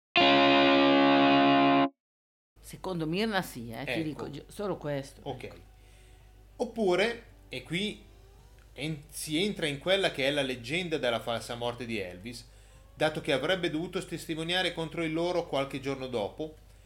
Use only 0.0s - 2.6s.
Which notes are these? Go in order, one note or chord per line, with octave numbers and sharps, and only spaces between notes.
C#4 F4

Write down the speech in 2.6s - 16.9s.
Secondo Mirna sì, eh, ti Ecco. dico gi- solo questo. Ok. Oppure, e qui en- si entra in quella che è la leggenda della falsa morte di Elvis, dato che avrebbe dovuto testimoniare contro il loro qualche giorno dopo,